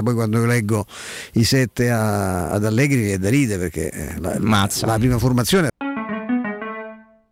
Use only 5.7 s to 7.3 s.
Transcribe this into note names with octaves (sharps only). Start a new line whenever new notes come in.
C#4
A3
G#3
A3
B3
G#3
A3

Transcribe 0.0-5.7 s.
poi quando io leggo i sette a- ad Allegri è da ride perché eh, la, la prima formazione è